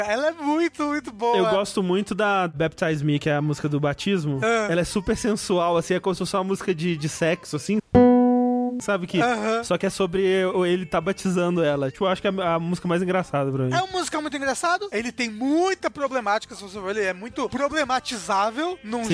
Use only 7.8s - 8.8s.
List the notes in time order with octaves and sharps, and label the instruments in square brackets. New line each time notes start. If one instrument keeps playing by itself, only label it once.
[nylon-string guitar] B3